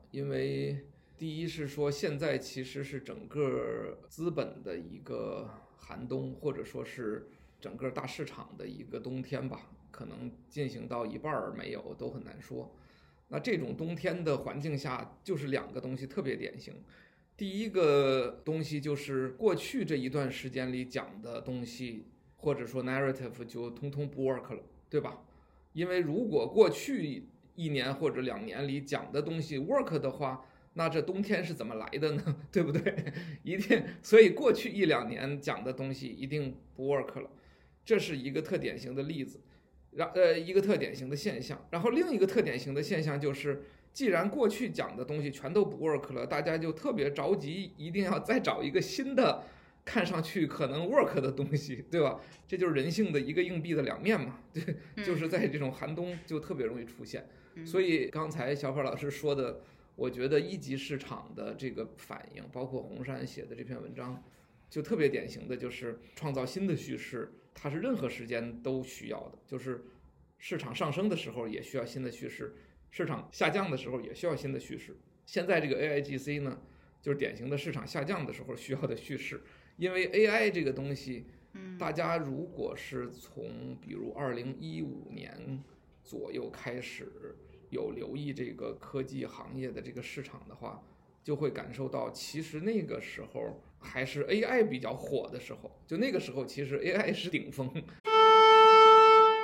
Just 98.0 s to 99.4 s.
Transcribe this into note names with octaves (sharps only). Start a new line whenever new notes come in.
A4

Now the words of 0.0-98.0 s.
因为第一是说，现在其实是整个资本的一个寒冬，或者说是整个大市场的一个冬天吧，可能进行到一半儿没有都很难说。那这种冬天的环境下，就是两个东西特别典型。第一个东西就是过去这一段时间里讲的东西。或者说 narrative 就通通不 work 了，对吧？因为如果过去 一年或者两年里讲的东西 work 的话，那这冬天是怎么来的呢？对不对？一定，所以过去一两年讲的东西一定不 work 了，这是一个特典型的例子，然呃一个特典型的现象。然后另一个特典型的现象就是，既然过去讲的东西全都不 work 了，大家就特别着急，一定要再找一个新的。看上去可能 work 的东西， 对吧？这就是人性的一个硬币的两面嘛。对，就是在这种寒冬就特别容易出现。所以刚才小跑老师说的，我觉得一级市场的这个反应，包括红杉写的这篇文章，就特别典型的就是创造新的叙事，它是任何时间都需要的。就是市场上升的时候也需要新的叙事，市场下降的时候也需要新的叙事。现在这个 AIGC 呢，就是典型的市场下降的时候需要的叙事。因为 AI 这个东西，大家如果是从比如二零一五年左右开始有留意这个科技行业的这个市场的话，就会感受到，其实那个时候还是 AI 比较火的时候，就那个时候其实 AI 是顶峰，